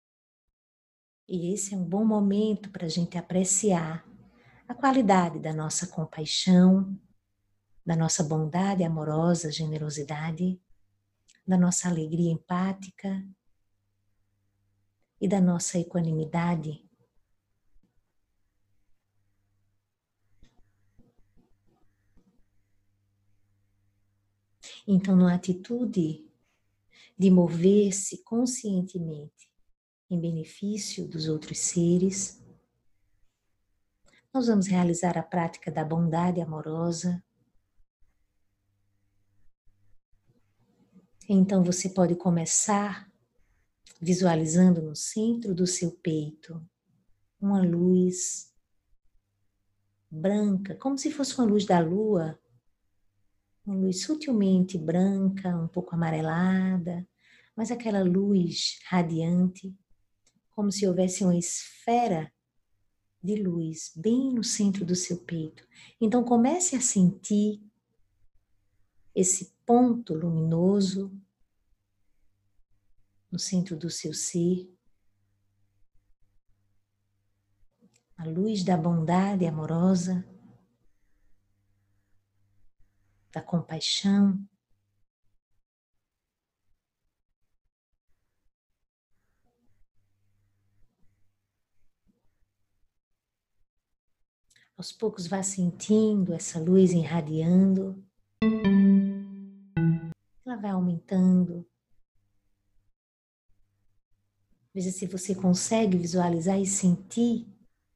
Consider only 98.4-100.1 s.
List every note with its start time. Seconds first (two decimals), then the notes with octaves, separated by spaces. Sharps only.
98.42 A3
98.64 G3
99.77 E3